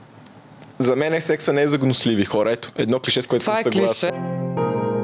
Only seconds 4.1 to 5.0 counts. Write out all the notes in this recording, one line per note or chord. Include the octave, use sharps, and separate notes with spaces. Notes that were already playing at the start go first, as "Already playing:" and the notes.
Already playing: C3 F3 C4 C5
A#2 G#3 D#4 G#4 A#4
A#4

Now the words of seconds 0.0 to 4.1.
За мен е секса не е за гносливи хора. Ето, едно клише, с което Това е съм съгласен.